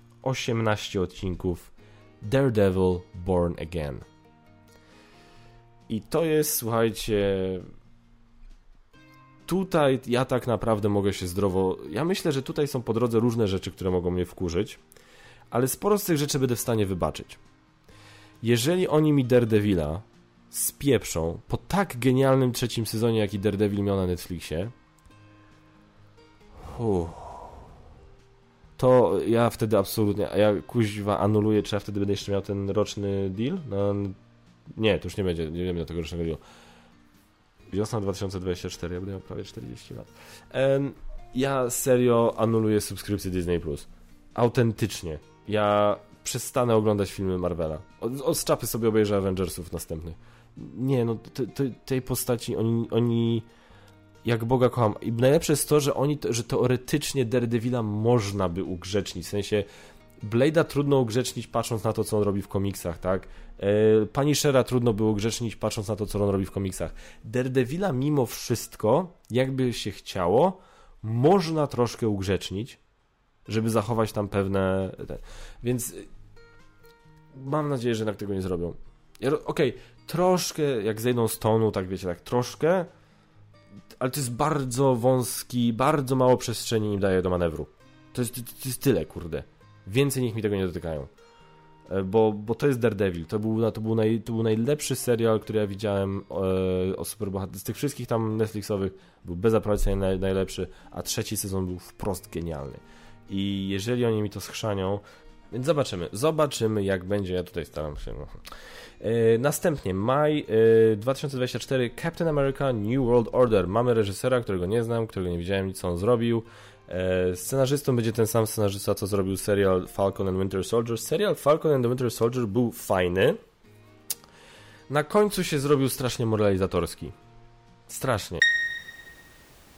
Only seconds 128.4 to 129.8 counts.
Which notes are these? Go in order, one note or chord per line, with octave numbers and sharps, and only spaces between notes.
A#6